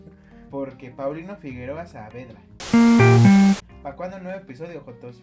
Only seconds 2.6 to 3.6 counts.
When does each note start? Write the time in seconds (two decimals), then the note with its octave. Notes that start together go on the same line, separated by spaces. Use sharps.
2.73 A#3
2.99 A#2 G4
3.25 G3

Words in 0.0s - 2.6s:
porque Paulino Figueroa Saavedra.